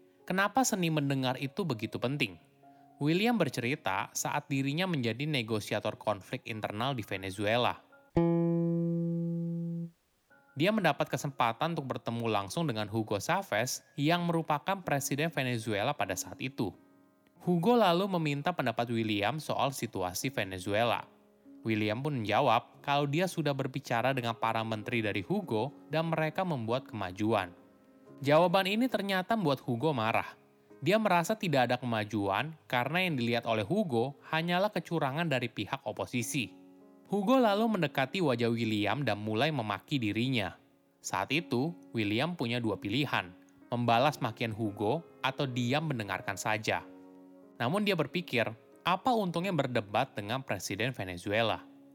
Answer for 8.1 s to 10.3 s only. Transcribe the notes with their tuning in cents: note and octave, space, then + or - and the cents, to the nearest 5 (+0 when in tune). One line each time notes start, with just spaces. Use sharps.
E3 +40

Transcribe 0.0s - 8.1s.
kenapa seni mendengar itu begitu penting? William bercerita saat dirinya menjadi negosiator konflik internal di Venezuela.